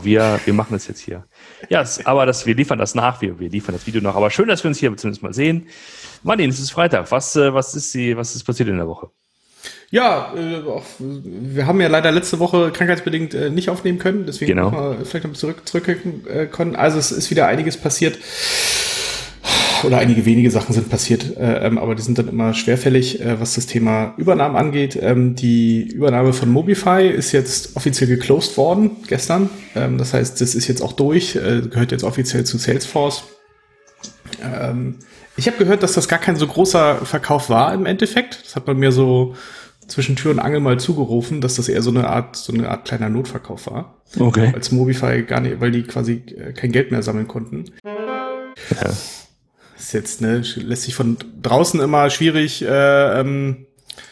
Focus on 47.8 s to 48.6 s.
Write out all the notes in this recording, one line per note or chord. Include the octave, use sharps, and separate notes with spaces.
G#3
A3
C4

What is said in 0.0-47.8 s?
Wir, wir machen das jetzt hier. Ja, aber das, wir liefern das nach, wir, wir liefern das Video noch. Aber schön, dass wir uns hier zumindest mal sehen. Martin, es ist Freitag. Was, äh, was ist die, was ist passiert in der Woche? Ja, äh, wir haben ja leider letzte Woche krankheitsbedingt äh, nicht aufnehmen können, deswegen genau. wir vielleicht noch zurück, zurückgucken äh, können. Also es ist wieder einiges passiert oder einige wenige Sachen sind passiert, äh, ähm, aber die sind dann immer schwerfällig, äh, was das Thema Übernahmen angeht. Ähm, die Übernahme von Mobify ist jetzt offiziell geclosed worden gestern. Ähm, das heißt, das ist jetzt auch durch, äh, gehört jetzt offiziell zu Salesforce. Ähm, ich habe gehört, dass das gar kein so großer Verkauf war im Endeffekt. Das hat man mir so zwischen Tür und Angel mal zugerufen, dass das eher so eine Art, so eine Art kleiner Notverkauf war. Okay. Als Mobify gar nicht, weil die quasi äh, kein Geld mehr sammeln konnten.